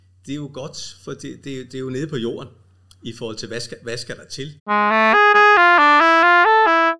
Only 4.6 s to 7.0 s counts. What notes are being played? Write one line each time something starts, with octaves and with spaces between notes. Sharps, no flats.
G#3
A3
G#4
G#4
F4
D4
E4
F4
A4
E4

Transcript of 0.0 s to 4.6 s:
det er jo godt, for det, det, det er jo nede på jorden, i forhold til, hvad skal, hvad skal der til?